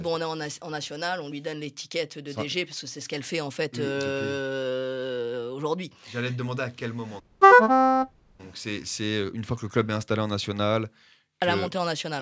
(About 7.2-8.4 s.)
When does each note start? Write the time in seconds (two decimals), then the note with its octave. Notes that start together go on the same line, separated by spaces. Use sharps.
7.43 G4
7.51 B4
7.60 A3
7.68 C4